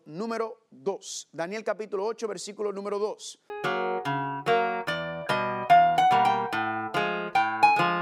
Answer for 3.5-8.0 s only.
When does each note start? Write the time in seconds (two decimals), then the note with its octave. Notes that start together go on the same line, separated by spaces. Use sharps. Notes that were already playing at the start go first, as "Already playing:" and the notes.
Already playing: G#4
3.64 F#3 A#3
4.05 C#3
4.46 F#3 A#3
4.87 E2 D5
5.29 B2 G3 D#5
5.70 E2 F5
5.98 F#5
6.11 B2 G3 A#3
6.25 G5
6.53 A2
6.94 F3 G#3
7.35 A2 G5
7.63 G#5
7.76 F3 G#3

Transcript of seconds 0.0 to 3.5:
número 2. Daniel capítulo 8, versículo número 2.